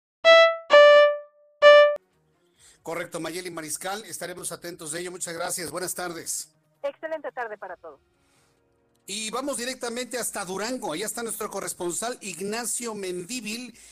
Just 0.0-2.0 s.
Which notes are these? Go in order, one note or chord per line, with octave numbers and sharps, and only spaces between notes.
E5
D5
D5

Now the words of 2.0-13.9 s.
Correcto, Mayeli Mariscal, estaremos atentos de ello. Muchas gracias. Buenas tardes. Excelente tarde para todos. Y vamos directamente hasta Durango. Allá está nuestro corresponsal Ignacio Mendíbil.